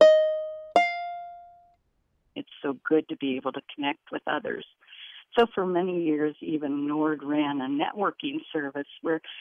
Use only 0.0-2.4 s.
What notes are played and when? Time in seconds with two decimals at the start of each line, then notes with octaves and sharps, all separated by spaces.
0.01 D#5
0.76 F5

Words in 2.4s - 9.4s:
It's so good to be able to connect with others. So for many years, even Nord ran a networking service where